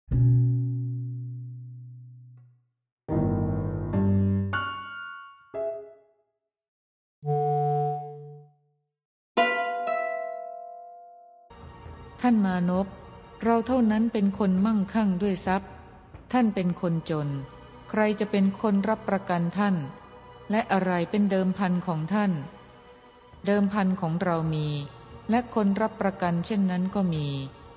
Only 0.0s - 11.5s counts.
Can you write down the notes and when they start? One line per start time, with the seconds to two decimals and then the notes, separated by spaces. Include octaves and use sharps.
0.11 B2 C#4
3.08 G1 A2 D#3
3.93 G2
4.53 C#6 F6 F#6
5.54 G#4 E5
7.25 D3
9.37 F4 B4 F5
9.87 E5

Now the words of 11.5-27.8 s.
ท่านมานพเราเท่านั้นเป็นคนมั่งคั่งด้วยทรัพย์ท่านเป็นคนจนใครจะเป็นคนรับประกันท่านและอะไรเป็นเดิมพันของท่านเดิมพันของเรามีและคนรับประกันเช่นนั้นก็มี